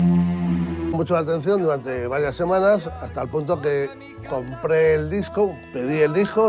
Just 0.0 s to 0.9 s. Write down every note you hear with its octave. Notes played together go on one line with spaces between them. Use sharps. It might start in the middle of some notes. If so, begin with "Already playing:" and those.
Already playing: F2 F3
E2 E3